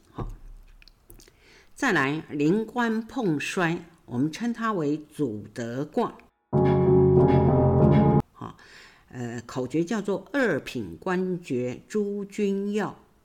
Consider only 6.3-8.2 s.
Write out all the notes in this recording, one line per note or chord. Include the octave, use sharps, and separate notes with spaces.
F2 C#3 F#3
F2 C#3 F#3
F1 F2 C#3
F1 F2 C#3
D2 C#3 F3 G#3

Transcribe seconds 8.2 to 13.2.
哈，呃，口诀叫做二品官爵诸君要，